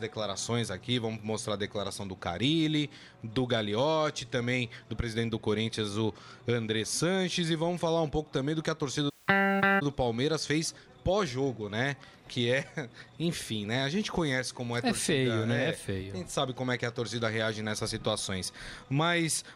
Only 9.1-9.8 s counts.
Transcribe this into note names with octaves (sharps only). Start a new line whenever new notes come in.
G3
G3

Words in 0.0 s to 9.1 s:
declarações aqui, vamos mostrar a declaração do Carilli, do Gagliotti, também do presidente do Corinthians, o André Sanches, e vamos falar um pouco também do que a torcida